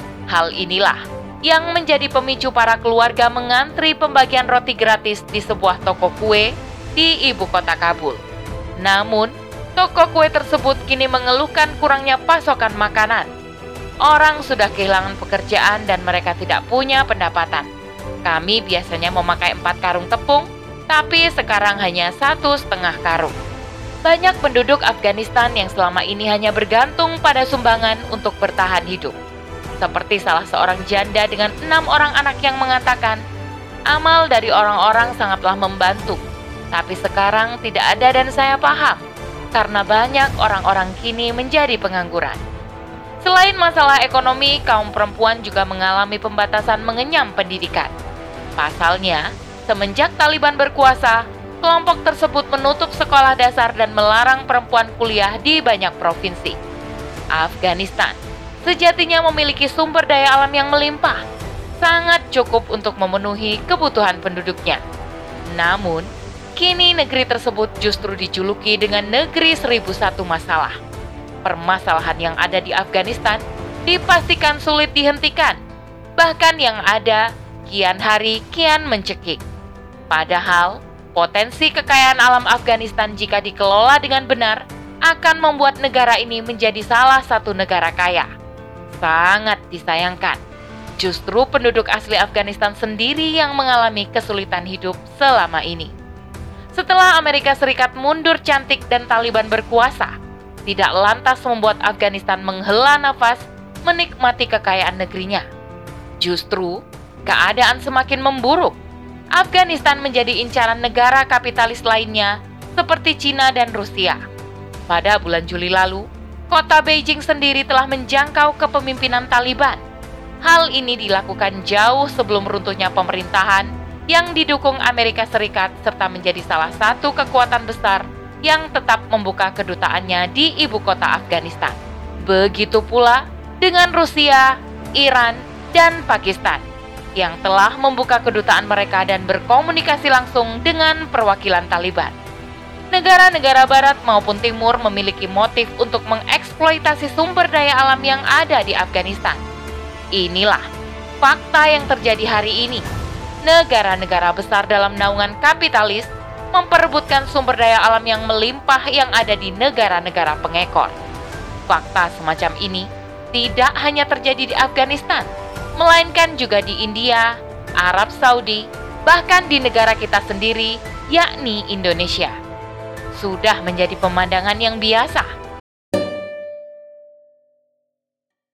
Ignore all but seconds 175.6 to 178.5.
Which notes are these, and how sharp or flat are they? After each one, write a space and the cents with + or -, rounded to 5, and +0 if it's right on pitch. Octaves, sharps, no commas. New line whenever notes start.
D5 +10